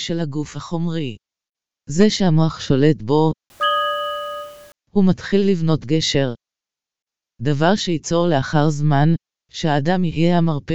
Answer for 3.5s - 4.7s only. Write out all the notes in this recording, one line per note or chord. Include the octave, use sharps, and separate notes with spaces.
D5 D#6 G#6 F#7 G7